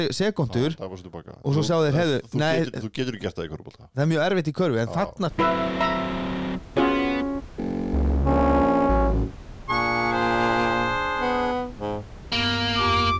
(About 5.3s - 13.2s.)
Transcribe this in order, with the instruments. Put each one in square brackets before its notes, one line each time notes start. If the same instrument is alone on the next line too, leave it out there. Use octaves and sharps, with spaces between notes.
[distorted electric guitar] F#3 C4 [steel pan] E4 B4 E5
[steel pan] E5 A#5 B5
[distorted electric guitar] B3 [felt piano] C#4 [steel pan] F4 F#4 G#4
[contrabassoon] F#1
[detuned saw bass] C#2
[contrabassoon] A#1 [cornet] C#4
[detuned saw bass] A1 [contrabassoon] F#2
[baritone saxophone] A#2 [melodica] D4 G#4 [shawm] C#6
[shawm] C5
[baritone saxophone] B3
G#2
[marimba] G2 B3 [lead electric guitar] A#3
[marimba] F2 G4 A#5 [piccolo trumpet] D6